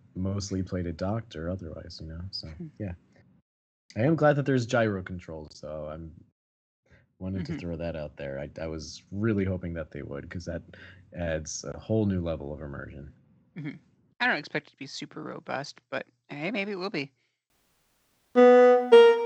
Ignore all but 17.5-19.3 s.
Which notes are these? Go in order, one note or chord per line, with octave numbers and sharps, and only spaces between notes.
B3
A#4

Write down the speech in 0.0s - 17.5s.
mostly played it docked or otherwise. You know. So hmm. yeah. I am glad that there's gyro controls, so I'm Wanted mm-hmm. to throw that out there. I, I was really hoping that they would because that adds a whole new level of immersion. Mm-hmm. I don't expect it to be super robust, but hey, maybe it will be.